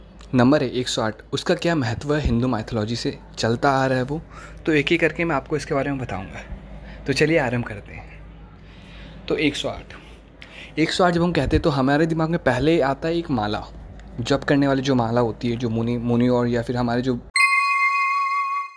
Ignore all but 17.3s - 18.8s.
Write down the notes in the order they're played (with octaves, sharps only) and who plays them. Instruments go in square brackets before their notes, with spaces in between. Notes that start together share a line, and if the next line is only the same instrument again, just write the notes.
[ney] C#6 [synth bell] C7 D#7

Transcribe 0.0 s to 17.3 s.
नंबर है 108 उसका क्या महत्व है हिंदू माइथोलॉजी से? चलता आ रहा है वो? तो एक ही करके मैं आपको इसके बारे में बताऊँगा। तो चलिए आरंभ करते हैं। तो 108 108 जब हम कहते हैं तो हमारे दिमाग में पहले आता है एक माला। जप करने वाली जो माला होती है, जो मुनि मुनि और या फिर हमारे जो